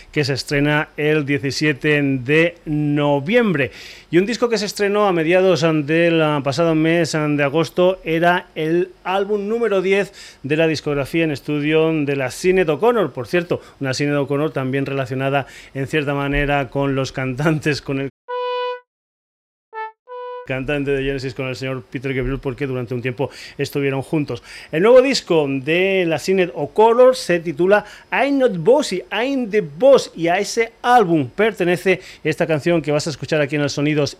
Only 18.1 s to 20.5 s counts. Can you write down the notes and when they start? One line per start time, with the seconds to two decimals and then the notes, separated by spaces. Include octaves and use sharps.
18.30 B4
19.74 A4
20.09 B4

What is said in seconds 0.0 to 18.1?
que se estrena el 17 de noviembre. Y un disco que se estrenó a mediados del pasado mes de agosto era el álbum número 10 de la discografía en estudio de la Sinead O'Connor. Por cierto, una Sinead O'Connor también relacionada en cierta manera con los cantantes, con el